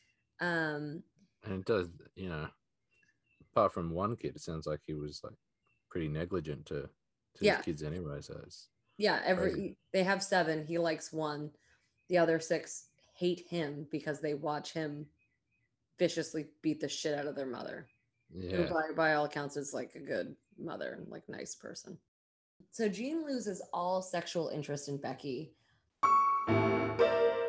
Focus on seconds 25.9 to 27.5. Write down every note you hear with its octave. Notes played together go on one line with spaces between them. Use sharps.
C#6 E6
D#2 A2 C3
A#4 C5 D5 E5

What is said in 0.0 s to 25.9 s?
Um And it does, you know, apart from one kid, it sounds like he was like pretty negligent to to Yeah. his kids anyway. So it's yeah, every Crazy. they have seven. He likes one. The other six hate him because they watch him viciously beat the shit out of their mother. who yeah. by, by all accounts is like a good mother and like nice person. So Gene loses all sexual interest in Becky,